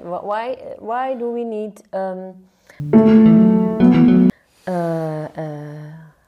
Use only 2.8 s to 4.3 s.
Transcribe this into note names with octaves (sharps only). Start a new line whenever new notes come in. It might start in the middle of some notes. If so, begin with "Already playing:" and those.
Already playing: D3
A3
E3
F#3
F#3 B3
E3
F#3